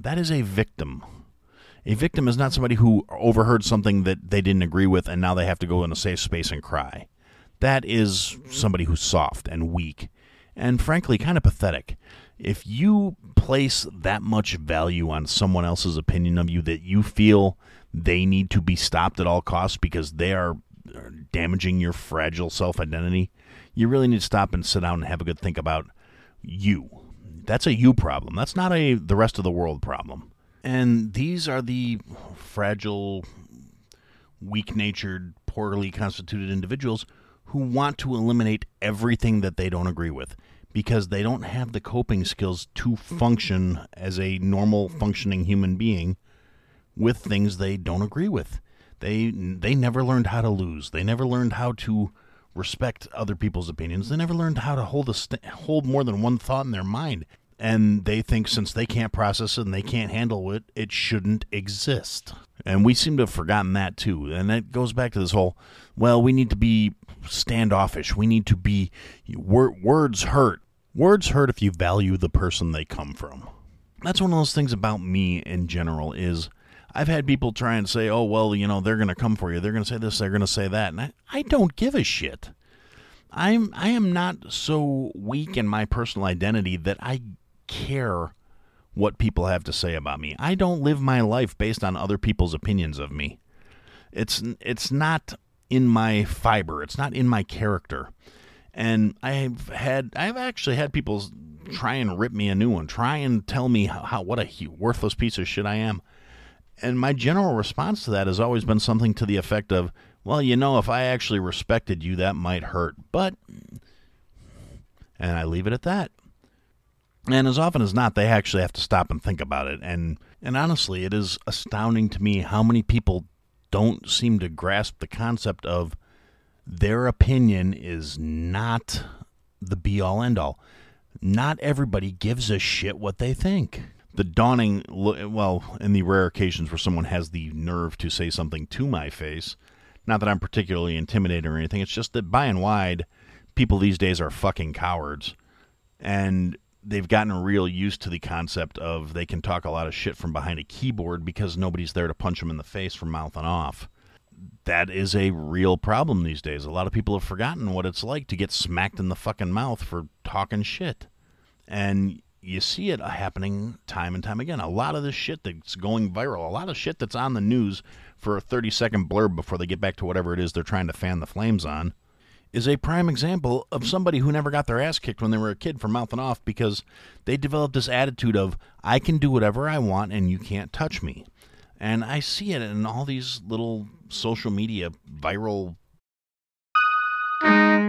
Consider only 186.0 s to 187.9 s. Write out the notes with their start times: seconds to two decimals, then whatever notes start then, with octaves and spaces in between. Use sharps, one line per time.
186.75 D#6 F#6
187.44 G#3 D#4